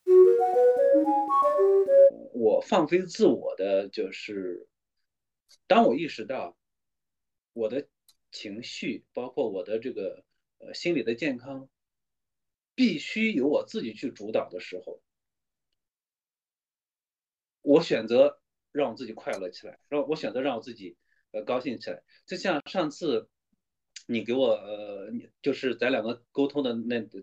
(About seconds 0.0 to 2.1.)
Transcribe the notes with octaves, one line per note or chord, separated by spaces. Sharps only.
F#4
A#4
F#5
B4
C#5
D#4
G#5
C#6
D5
G4
C#5